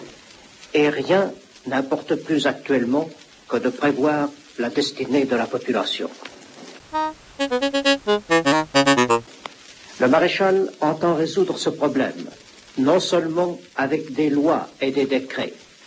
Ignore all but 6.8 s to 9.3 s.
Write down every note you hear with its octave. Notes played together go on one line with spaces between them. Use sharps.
D#4
C#4
B3
C#4
C#4
C#4
G#3
E3
C#3
D#3
C#3
C#3
B2
A#2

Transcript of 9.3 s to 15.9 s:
Le maréchal entend résoudre ce problème, non seulement avec des lois et des décrets,